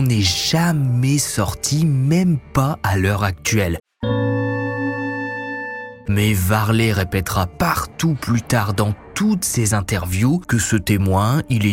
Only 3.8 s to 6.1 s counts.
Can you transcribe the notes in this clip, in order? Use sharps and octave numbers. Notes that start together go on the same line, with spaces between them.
A2 B3 C#4 B4 C#5 A5